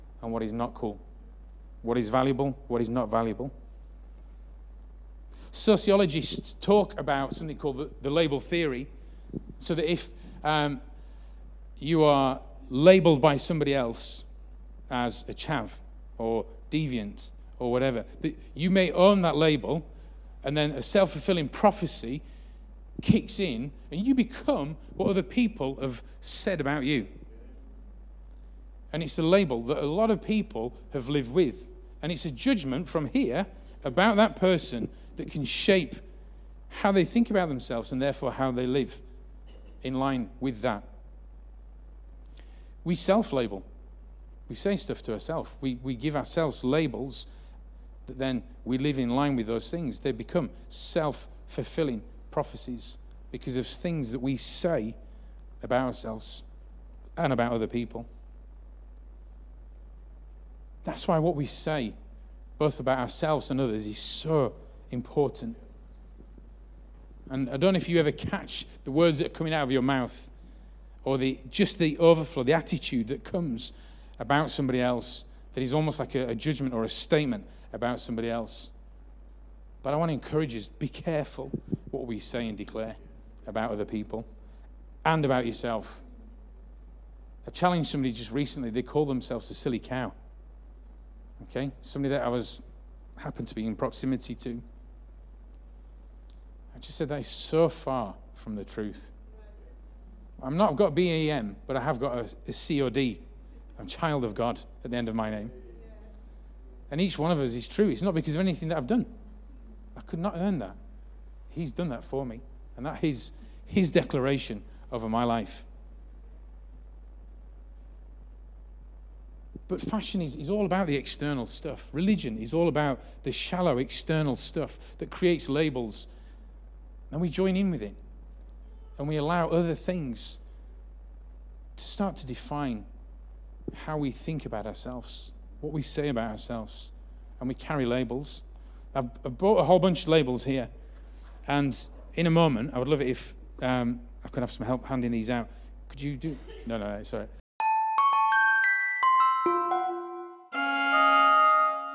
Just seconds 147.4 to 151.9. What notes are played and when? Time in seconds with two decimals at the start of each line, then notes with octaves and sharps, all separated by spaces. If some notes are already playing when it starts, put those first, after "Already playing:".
147.60 A5
147.98 C#6
148.13 A5
148.32 G6
148.64 B6
149.03 C6
149.20 E6
149.46 F4
149.71 F#5
150.54 C#4 F5
150.93 D#5